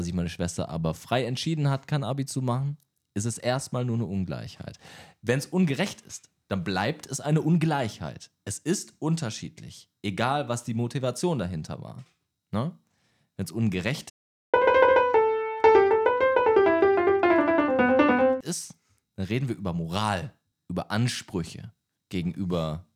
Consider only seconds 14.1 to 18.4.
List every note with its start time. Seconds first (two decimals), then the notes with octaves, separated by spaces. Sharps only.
14.54 B4
14.61 C5
14.67 B4
14.74 C5
14.82 B4
14.88 C5
14.96 B4
15.14 A4
15.64 A4
15.75 G4
15.91 A4
16.06 B4
16.21 C5
16.36 B4
16.46 A4
16.56 G4
16.66 E4
16.82 G4
16.97 F4
17.07 G4
17.23 F4
17.30 E4
17.38 D4
17.48 E4
17.58 D4
17.68 C4
17.79 B3
17.89 C4
17.99 D4
18.09 B3
18.19 C4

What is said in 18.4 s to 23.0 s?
ist, dann reden wir über Moral, über Ansprüche gegenüber